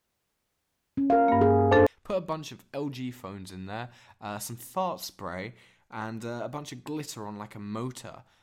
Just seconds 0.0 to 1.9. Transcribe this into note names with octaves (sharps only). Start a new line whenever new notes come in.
C#4
A#4 F5
G2 A#3
G#4
F2 D4 A4 C5